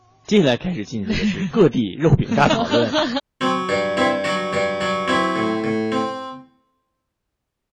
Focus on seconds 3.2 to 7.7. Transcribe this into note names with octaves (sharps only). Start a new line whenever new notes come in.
F#3 C4
G2 D4
G2 C4 E4
F#3 D4 F#4
G2 D4
F#3 D4
F#3 C4 E4
A2
A2
C4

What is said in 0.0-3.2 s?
接下来开始进行的是 各地肉饼大讨论。